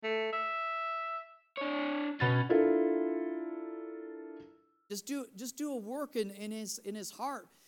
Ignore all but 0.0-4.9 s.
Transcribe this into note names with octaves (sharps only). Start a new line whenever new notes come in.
A3
E5
D4 C#5
B2 C#4 A6
D4 E4 F4 A4 A#4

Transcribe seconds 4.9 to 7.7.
just do just do a work in, in his in his heart.